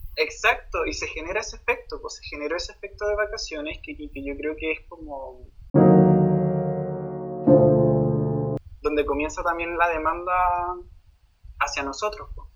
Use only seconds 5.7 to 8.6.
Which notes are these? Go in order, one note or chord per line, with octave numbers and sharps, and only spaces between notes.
D#2 D3 F#3 A#3 D#4
E1 D2 D3 F3 A3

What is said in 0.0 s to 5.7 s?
Exacto, y se genera ese efecto, pues se generó ese efecto de vacaciones que, que yo creo que es como